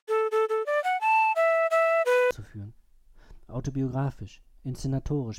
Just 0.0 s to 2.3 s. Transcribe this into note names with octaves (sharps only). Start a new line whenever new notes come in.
A4
A4
A4
D5
F#5
A5
E5
E5
B4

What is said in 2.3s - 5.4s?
zu führen. Autobiografisch, inszenatorisch,